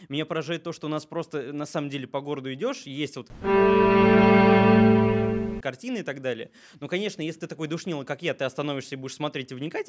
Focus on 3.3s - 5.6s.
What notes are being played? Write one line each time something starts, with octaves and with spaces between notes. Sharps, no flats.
A2 G3 A3